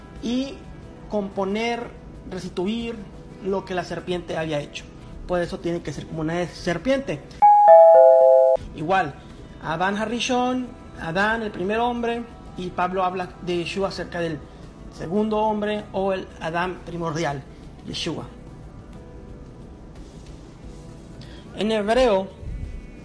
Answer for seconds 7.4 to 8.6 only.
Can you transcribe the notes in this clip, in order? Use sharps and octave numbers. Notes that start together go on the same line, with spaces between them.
G#5
E5
C5
C5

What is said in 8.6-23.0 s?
Igual, Adán Harishon, Adán el primer hombre, y Pablo habla de Yeshua acerca del segundo hombre o el Adán primordial, Yeshua. En hebreo,